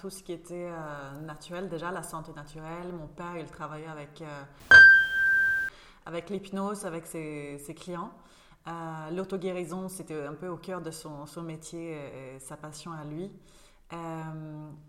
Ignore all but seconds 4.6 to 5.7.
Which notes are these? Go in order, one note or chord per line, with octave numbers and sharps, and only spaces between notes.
G6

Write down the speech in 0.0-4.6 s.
tout ce qui était naturel, déjà la santé naturelle. Mon père, il travaillait avec